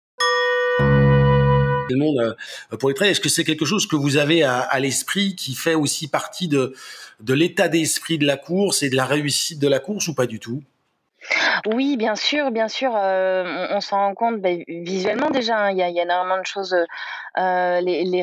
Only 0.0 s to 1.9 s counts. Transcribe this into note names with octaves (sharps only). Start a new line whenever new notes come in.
B4 D6 A#6
C#2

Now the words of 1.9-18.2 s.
le monde euh, pour les trails Est-ce que c'est quelque chose que vous avez à, l'esprit qui fait aussi partie de, l'état d'esprit de la course et de la réussite de la course ou pas du tout? Oui, bien sûr, bien sûr, euh, on, s'en rend compte ben, visuellement déjà. Hein, il y, a, énormément de choses, les,